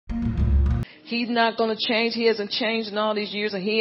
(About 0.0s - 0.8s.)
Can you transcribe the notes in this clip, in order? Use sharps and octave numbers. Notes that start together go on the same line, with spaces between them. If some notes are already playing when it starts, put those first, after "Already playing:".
A#3
D#2 A2
C#2 F#2
A#2 D#3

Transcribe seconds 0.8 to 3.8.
He's not going to change. He hasn't changed in all these years and he